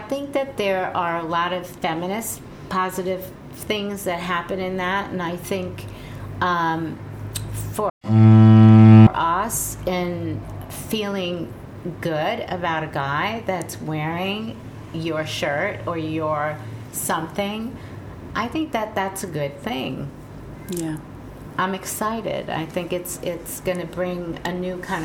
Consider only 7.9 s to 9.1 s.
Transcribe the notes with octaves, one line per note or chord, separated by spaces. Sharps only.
A2